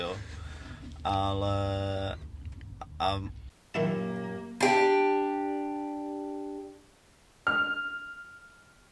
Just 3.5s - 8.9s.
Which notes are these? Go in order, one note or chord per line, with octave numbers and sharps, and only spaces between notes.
F#2 A#2 D#3 A#3 E4 G4 A5
D4 G4
F6